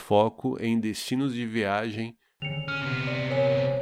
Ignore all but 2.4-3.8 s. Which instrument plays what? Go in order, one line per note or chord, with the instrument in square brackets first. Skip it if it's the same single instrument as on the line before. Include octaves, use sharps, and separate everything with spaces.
[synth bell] D3 D#3 [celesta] C#7 F7
[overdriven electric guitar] C#4 [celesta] F6
[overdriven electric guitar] C3 B3
[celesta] D5
[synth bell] A#4 G#5 [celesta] C#5
[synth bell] C5